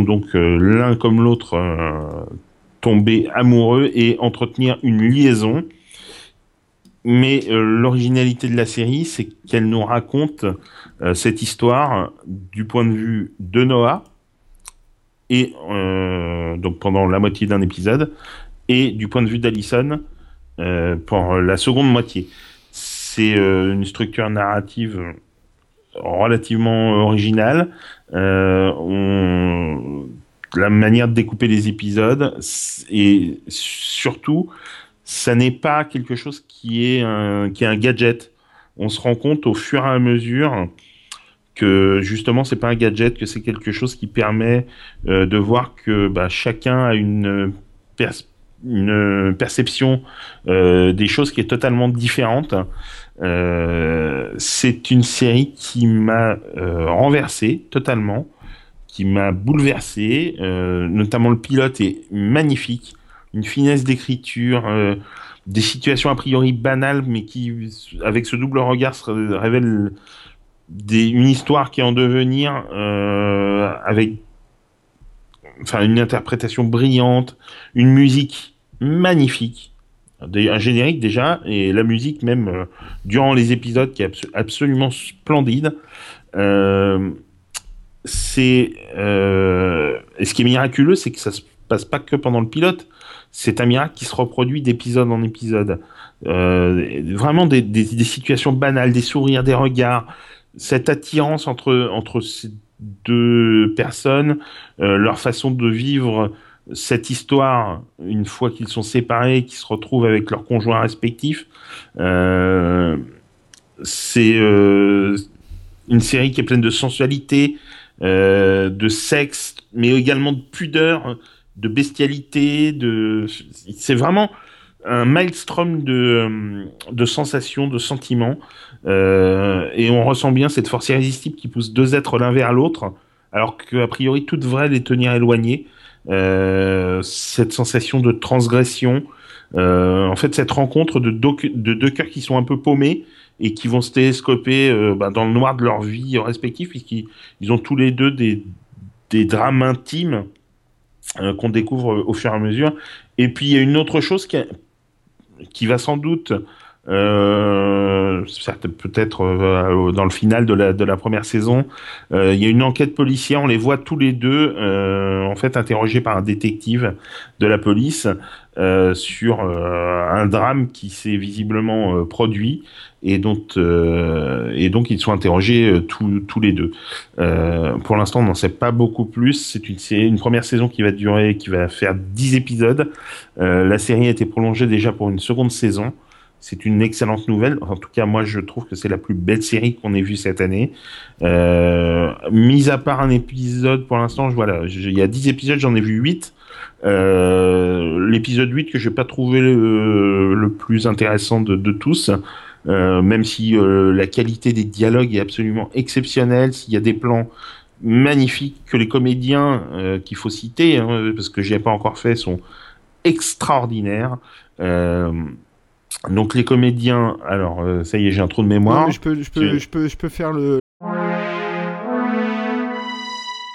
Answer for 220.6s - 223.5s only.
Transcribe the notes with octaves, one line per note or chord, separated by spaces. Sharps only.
F3 G#3
A3 B3
B5